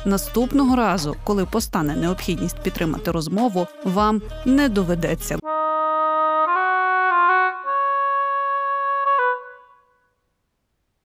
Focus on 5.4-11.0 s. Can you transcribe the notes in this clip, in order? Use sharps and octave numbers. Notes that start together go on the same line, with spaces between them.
D#4
F4
F#4
F4
F#4
C#5
C#5
B4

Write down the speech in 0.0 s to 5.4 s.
наступного разу, коли постане необхідність підтримати розмову, вам не доведеться